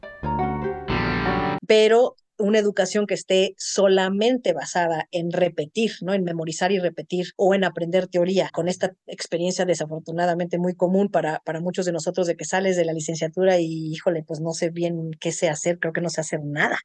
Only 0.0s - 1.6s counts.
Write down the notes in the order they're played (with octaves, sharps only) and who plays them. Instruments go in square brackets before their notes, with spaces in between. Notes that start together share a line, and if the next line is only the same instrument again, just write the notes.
[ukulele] D5
[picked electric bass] D2 [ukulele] F4 C#5 A#5
[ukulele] C#4 F#5 [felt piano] F#4
[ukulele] G4 C5
[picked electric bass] A#1 [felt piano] E2 [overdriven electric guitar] D3 G3 [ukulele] F#4
[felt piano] F#3 F#4 A6 [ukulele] C#4 D5 G5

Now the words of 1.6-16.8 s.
Pero una educación que esté solamente basada en repetir, ¿no? En memorizar y repetir o en aprender teoría, con esta experiencia desafortunadamente muy común para, para muchos de nosotros de que sales de la licenciatura y, híjole, pues no sé bien qué sé hacer, creo que no sé hacer nada.